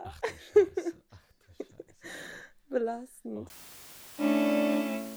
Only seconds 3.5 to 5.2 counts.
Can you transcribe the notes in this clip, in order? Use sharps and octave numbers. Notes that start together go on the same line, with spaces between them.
A3 C#4 D4 E4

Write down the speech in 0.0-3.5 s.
Ach du Scheiße. Ach du Scheiße. Belastend.